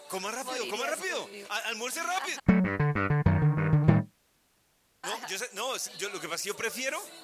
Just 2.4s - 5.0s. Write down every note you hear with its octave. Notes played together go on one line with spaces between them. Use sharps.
F#3 A3
G2
D3
G2
D3
F#2 D#3
D3
G2
D3
A2 D#3 G3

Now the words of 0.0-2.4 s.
Coma rápido, coma rápido. Almuerce rápido.